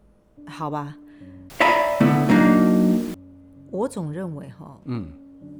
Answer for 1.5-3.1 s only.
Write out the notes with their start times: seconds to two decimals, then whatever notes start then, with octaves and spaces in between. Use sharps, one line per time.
1.60 C#5 D5 E5 G#5 A#5 B5
2.00 D3 A3 B3 E4
2.29 F#3 A#3 D4 D#4